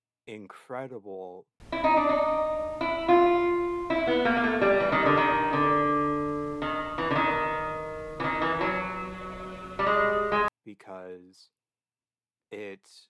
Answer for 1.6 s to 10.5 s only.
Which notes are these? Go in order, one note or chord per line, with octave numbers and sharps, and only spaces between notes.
E4
D#4
D4
D#4
E4
F4
E4
B3
A#3
A#3
A3
G3
E3
D#3
D3
D#3
D3
D#3
E3
D3
D#3
E3
D#3
E3
F#3
G3
G#3
G#3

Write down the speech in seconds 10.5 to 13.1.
because it